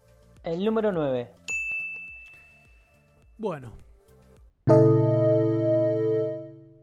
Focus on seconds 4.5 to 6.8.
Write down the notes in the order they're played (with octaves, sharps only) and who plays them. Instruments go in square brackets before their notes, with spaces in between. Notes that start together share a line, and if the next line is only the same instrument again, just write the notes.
[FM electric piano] A#2 C#3 E4 A4 D#5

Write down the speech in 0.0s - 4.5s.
El número 9. Bueno.